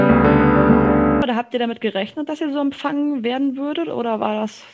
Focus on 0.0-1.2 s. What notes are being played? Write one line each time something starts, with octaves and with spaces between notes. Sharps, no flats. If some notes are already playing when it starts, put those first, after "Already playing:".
Already playing: C#3 G3 B3
D2
D3
B3
G3
D2
D3